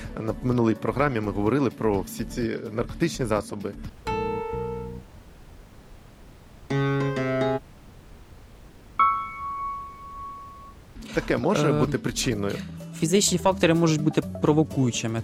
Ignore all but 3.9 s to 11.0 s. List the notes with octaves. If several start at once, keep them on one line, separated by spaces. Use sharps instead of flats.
A#1 G#2 A4 A#4
B1
C#3
C5
C3
G#4
C#6 E6